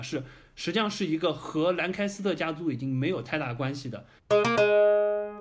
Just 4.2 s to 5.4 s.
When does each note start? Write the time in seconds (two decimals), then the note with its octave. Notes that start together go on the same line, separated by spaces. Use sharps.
4.31 G#3
4.45 A#3
4.57 G#3